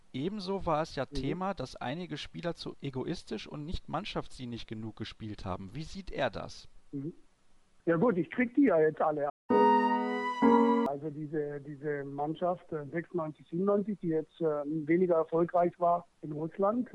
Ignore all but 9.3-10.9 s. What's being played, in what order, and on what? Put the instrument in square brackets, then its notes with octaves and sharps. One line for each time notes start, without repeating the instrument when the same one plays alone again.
[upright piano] G#3 B3 [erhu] A#5
[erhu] B5
[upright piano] A#3 C#4